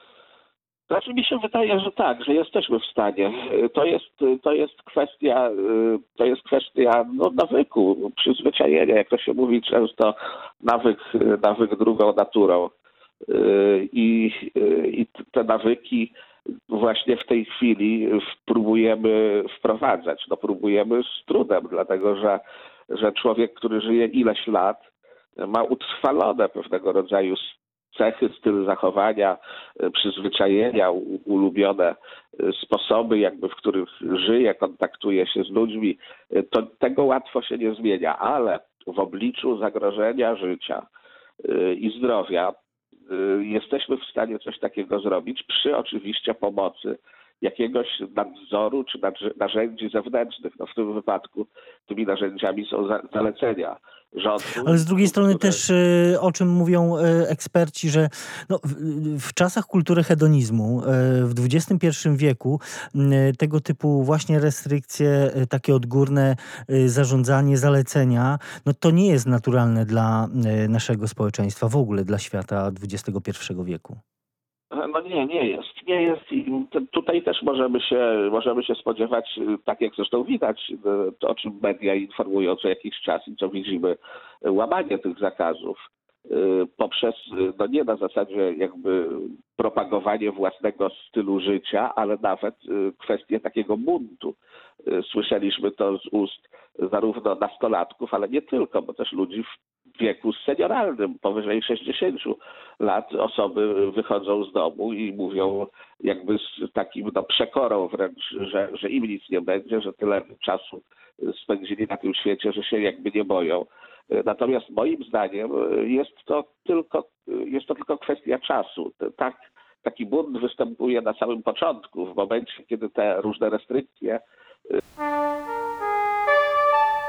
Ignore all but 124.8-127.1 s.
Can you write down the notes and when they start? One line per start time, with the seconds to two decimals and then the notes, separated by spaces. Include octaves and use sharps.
124.99 D4
125.47 A#4
125.81 G#4
126.27 D5
126.72 A5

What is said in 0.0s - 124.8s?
Znaczy mi się wydaje, że tak, że jesteśmy w stanie. E, to jest, to jest kwestia, to jest kwestia no, nawyku, przyzwyczajenia, jak to się mówi często, nawyk, nawyk drugą naturą. I, I te nawyki właśnie w tej chwili próbujemy wprowadzać. No próbujemy z trudem, dlatego że, że człowiek, który żyje ileś lat, ma utrwalone pewnego rodzaju cechy, styl zachowania, przyzwyczajenia, ulubione sposoby, jakby w których żyje, kontaktuje się z ludźmi, to tego łatwo się nie zmienia, ale w obliczu zagrożenia życia i zdrowia jesteśmy w stanie coś takiego zrobić przy oczywiście pomocy jakiegoś nadzoru czy narzędzi zewnętrznych. No w tym wypadku tymi narzędziami są zalecenia rządu. Ale z drugiej strony też y, o czym mówią y, eksperci, że no, w, w, czasach kultury hedonizmu w XXI wieku tego typu właśnie restrykcje, takie odgórne zarządzanie, zalecenia, no to nie jest naturalne dla naszego społeczeństwa, w ogóle dla świata XXI wieku. No nie, nie jest. Nie jest i tutaj też możemy się, możemy się spodziewać, tak jak zresztą widać, to o czym media informują co jakiś czas i co widzimy, łamanie tych zakazów poprzez, no nie na zasadzie jakby propagowanie własnego stylu życia, ale nawet kwestię takiego buntu. Słyszeliśmy to z ust zarówno nastolatków, ale nie tylko, bo też ludzi wieku senioralnym, powyżej 60 lat osoby wychodzą z domu i mówią jakby z takim no, przekorą wręcz, że, że im nic nie będzie, że tyle czasu spędzili na tym świecie, że się jakby nie boją. Natomiast moim zdaniem jest to tylko, jest to tylko kwestia czasu. Tak, taki bunt występuje na samym początku, w momencie, kiedy te różne restrykcje